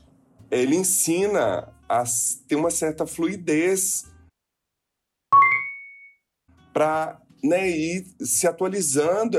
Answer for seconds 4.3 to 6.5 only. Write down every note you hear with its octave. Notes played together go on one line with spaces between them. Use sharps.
C#6
C7
C#7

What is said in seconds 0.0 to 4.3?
ele ensina a ter uma certa fluidez